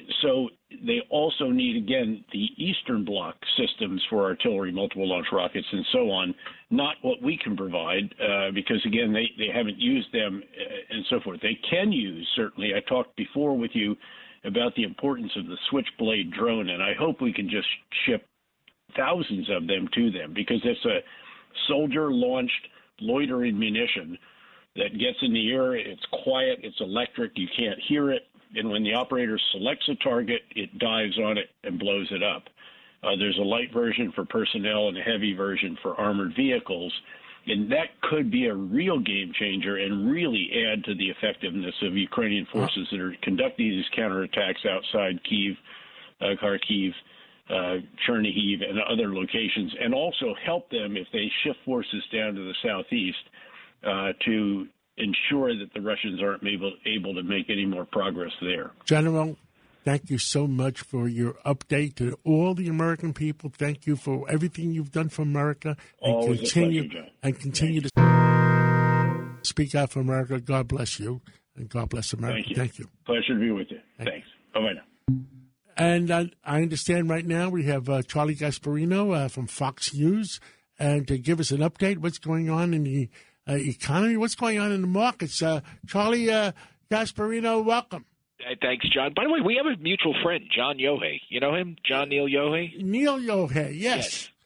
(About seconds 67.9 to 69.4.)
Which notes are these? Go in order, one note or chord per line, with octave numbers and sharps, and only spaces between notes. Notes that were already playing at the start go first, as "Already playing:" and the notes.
B2 E3 D#4 A#4 C5